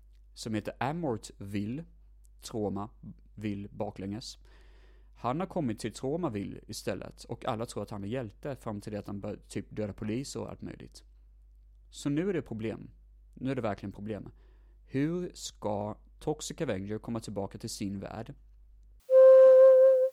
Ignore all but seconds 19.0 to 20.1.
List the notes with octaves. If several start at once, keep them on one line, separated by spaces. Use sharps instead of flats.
C5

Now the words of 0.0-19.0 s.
som heter Amortville, Trauma, vill baklänges. Han har kommit till Tromaville istället och alla tror att han är hjälte fram till det att han börjar typ döda poliser och allt möjligt. Så nu är det problem. Nu är det verkligen problem. Hur ska Toxic Avenger komma tillbaka till sin värld?